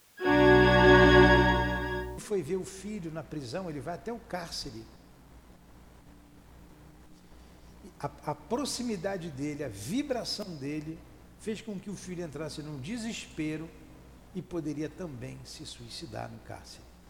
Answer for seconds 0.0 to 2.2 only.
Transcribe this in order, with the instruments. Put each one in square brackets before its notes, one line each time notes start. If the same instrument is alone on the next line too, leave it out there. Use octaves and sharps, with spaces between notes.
[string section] B1 A#5 G#6 [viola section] D4 F#4